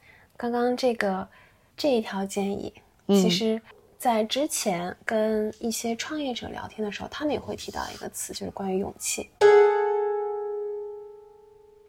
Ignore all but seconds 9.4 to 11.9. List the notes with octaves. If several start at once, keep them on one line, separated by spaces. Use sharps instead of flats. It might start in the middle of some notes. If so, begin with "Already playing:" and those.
G#4 A4 F#5